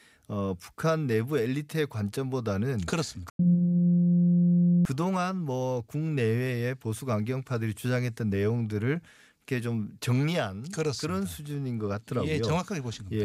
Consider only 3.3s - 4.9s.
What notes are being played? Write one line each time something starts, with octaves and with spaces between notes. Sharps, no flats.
F3